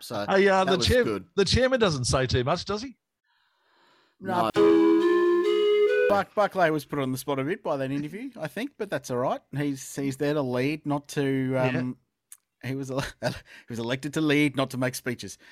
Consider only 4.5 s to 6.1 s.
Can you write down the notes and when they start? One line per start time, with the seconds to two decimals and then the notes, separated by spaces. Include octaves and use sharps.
4.55 G#3 E4
5.00 F4
5.43 G#4
5.88 B4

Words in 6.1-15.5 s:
Buck, buckley was put on the spot a bit by that interview i think but that's all right he's he's there to lead not to um, He was he was elected to lead, not to make speeches.